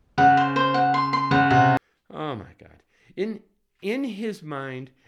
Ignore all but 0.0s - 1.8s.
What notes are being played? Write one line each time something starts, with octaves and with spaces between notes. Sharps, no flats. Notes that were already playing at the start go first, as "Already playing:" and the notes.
C#3 F#5
C5
C5
F#5
C6
C6
C#3 F#5
C3 F#5